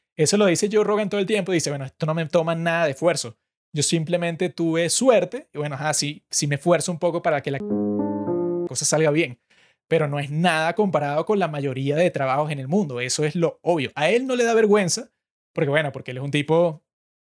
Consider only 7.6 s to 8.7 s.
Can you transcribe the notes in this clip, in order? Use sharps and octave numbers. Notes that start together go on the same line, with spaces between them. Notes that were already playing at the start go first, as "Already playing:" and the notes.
Already playing: G#3
G#2
D4
F3